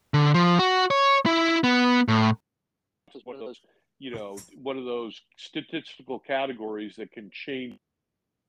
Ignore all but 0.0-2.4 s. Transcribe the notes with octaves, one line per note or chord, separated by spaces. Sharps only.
D3
F3
F#4
C#5
E4
B3
A2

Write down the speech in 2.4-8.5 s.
Is one of those, you know, one of those statistical categories that can change